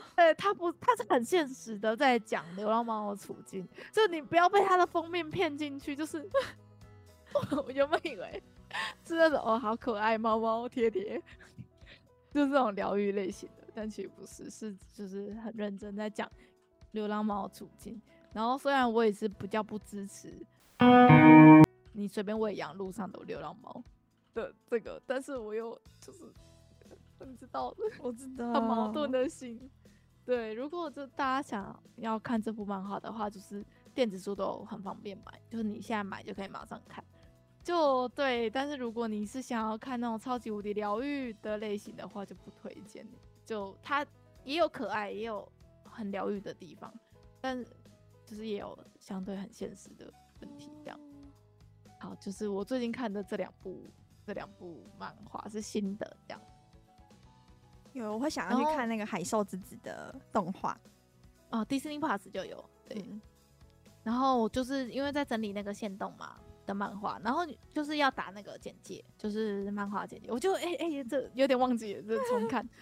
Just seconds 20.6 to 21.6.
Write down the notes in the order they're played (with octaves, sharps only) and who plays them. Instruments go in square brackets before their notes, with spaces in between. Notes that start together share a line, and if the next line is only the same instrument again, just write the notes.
[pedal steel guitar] B3
D#3